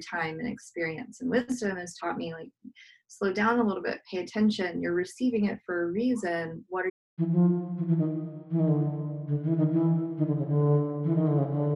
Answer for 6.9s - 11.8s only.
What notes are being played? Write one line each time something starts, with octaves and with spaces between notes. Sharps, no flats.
E3
F3
E3
E3
D#3
E3
D#3
D3
D3
D#3
E3
D#3
E3
D#3
D3
C#3
D3
E3
D#3
D3
C#3
D3